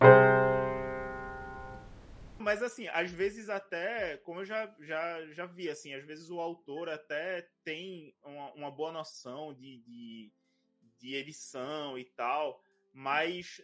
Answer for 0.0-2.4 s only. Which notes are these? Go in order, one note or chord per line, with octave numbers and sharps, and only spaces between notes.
C3 G3 G#4 C5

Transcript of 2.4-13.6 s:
mas assim, às vezes até, como eu já, já, já vi, assim, às vezes o autor até tem uma, uma boa noção de, de, de, edição e tal, mas